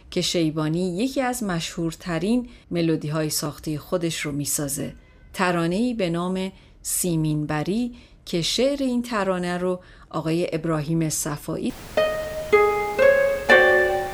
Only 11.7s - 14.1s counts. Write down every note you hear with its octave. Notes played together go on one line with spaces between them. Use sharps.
D#5
G#4
C5 C#5
F#4 C5 D5 G5